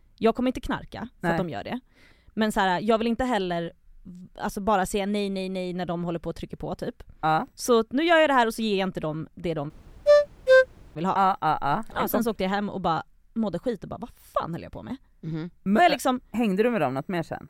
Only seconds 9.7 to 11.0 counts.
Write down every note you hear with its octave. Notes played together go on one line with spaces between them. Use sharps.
D5
C5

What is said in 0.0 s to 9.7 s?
Jag kommer inte knarka för Nej. att de gör det. Men så här, jag vill inte heller alltså bara säga nej nej nej när de håller på och trycker på typ. Ja, Så nu gör jag det här och så ger jag inte dem det de